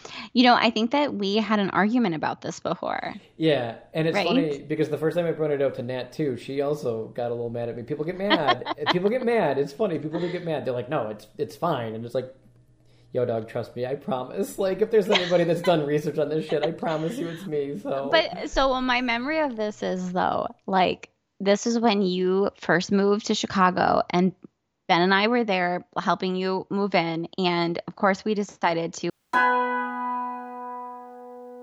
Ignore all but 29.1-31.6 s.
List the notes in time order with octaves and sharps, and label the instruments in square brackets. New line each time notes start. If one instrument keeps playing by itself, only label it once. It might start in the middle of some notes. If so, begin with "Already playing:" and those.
[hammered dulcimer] B3 B4 G#5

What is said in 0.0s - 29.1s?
You know, I think that we had an argument about this before. Yeah, and it's Right? funny because the first time I brought it out to Nat too, she also got a little mad at me. People get mad. people get mad. It's funny. People do get mad. They're like, "No, it's it's fine." And it's like, "Yo, dog, trust me. I promise." Like, if there's anybody that's done research on this shit, I promise you, it's me. So, But so my memory of this is though, like this is when you first moved to Chicago and Ben and I were there helping you move in and of course we decided to